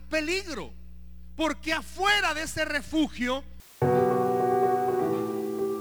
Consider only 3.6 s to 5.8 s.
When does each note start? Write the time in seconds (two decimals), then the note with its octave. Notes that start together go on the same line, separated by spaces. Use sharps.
3.82 B2 F#3 F#4
3.96 G4
4.11 F#4
4.26 G4
4.40 F#4
4.51 G4
4.63 F#4
4.88 F#4
4.99 A2 E3 G4
5.58 G4